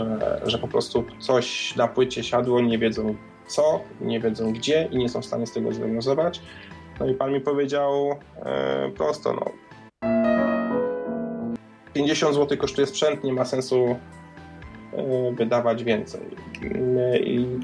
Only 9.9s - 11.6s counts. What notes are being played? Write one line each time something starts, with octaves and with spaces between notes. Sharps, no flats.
A#2 E5
D#5
F#3 C#4 E4
D#5
C#3 B4
E3 A#3 E4
A#2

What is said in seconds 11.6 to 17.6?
50 zł kosztuje sprzęt, nie ma sensu e, wydawać więcej. I